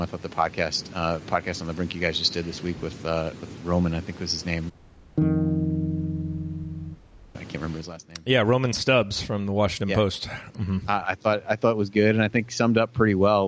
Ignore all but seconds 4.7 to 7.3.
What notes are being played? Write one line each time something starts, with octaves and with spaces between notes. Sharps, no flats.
F2 D#3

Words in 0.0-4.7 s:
I thought the podcast uh, podcast on the brink you guys just did this week with uh, with Roman, I think was his name.